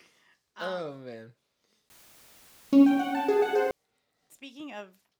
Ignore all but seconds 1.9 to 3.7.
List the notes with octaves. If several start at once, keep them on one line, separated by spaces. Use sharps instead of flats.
C#4
G5
F#5
A5
G#4
F#5
C5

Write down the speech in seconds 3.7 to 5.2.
Speaking of